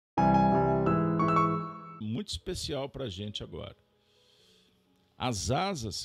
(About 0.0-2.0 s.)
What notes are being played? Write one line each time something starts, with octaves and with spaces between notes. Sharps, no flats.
C2 C3 E3 G3 G#5
G#5
C2 C3 E3 G3
G#2 E3 G#3 E6
G#2 E3 G#3 C#6
E6
C#6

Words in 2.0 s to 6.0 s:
muito especial para a gente agora. As asas